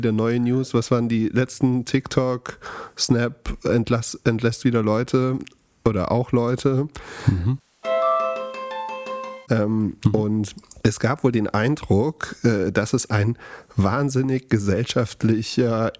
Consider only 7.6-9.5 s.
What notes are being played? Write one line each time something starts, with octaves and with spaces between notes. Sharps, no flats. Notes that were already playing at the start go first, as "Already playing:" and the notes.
C5 E5
D6
C5
C5
C5
A5
C5
C5
C6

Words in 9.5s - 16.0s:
Ähm, mhm. Und es gab wohl den Eindruck, äh, dass es ein wahnsinnig gesellschaftlicher,